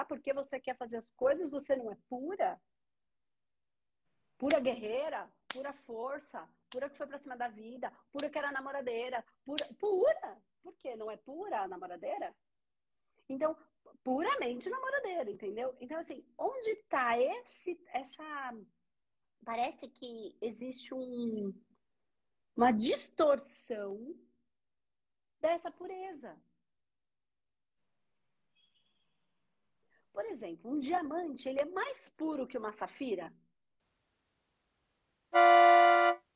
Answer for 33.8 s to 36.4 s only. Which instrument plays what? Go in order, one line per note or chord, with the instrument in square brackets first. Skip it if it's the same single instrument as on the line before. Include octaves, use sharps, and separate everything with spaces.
[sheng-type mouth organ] F4 D5 F5 F#5 B5